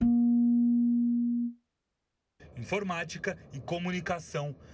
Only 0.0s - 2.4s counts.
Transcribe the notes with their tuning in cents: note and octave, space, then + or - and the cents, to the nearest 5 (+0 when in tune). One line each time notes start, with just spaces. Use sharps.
A#3 +40